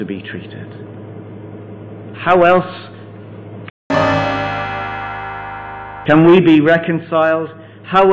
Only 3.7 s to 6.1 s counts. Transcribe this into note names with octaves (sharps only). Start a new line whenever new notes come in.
G#1 D#2 C#4 D5 D#5 A5